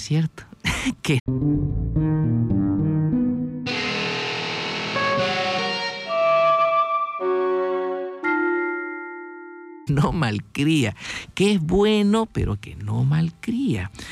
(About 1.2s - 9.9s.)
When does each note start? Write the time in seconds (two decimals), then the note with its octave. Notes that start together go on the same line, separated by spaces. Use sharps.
1.28 C3
1.41 D3
1.54 F#1
1.70 A1
1.96 D#3
2.24 A#2
2.50 G2
2.79 D#3
3.12 B3
3.67 G#3 B3
4.96 C#5
5.19 G3 C#5 F#5
5.59 A#4
6.09 E5 D6
7.20 F#3 C#4 F#4
8.23 D#4 F4 A5 F6 A#6 C7